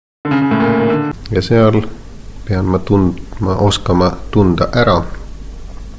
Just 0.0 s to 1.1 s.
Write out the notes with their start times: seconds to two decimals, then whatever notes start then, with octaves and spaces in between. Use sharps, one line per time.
0.25 D3
0.31 C#3
0.42 C#3
0.51 A2
0.60 A#2
0.79 D#3
0.90 D3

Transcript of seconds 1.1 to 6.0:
ja seal pean ma tundma, oskama tunda ära